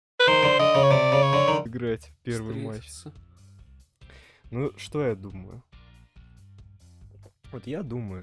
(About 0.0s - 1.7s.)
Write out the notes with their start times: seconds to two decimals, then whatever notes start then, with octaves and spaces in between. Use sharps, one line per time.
0.20 B4
0.28 D#3 C5
0.43 D3
0.59 D3 D#5
0.75 C#3
0.83 C#5
0.91 C3 D5
1.12 C#3
1.22 C#5
1.33 D3
1.48 D#3